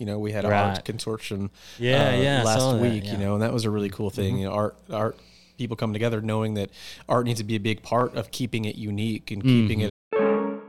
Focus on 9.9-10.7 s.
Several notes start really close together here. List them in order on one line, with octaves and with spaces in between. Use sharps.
A4 C#5 G#3 C#4 A#4